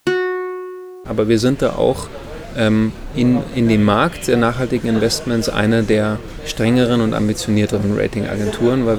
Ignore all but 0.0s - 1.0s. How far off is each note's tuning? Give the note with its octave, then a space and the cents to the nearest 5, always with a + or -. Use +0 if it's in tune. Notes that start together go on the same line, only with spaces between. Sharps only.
F#4 -15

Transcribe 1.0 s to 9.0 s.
Aber wir sind da auch ähm, in, in dem Markt der nachhaltigen Investments eine der strengeren und ambitionierteren Ratingagenturen, weil